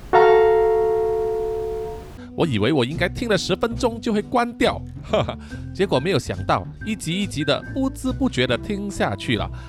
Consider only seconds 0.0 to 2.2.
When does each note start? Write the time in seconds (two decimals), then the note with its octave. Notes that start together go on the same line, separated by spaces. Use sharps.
0.13 F#4 A4 F5 A#5